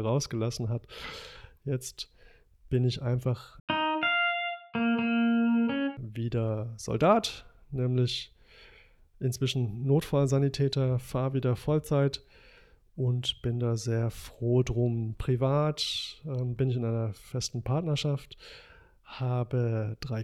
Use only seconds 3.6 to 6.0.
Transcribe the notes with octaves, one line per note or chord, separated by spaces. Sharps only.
D#4
F5
A#3
A#3
C#4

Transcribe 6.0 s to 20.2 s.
wieder Soldat, nämlich inzwischen Notfallsanitäter, fahre wieder Vollzeit und bin da sehr froh drum. Privat ähm, bin ich in einer festen Partnerschaft, habe drei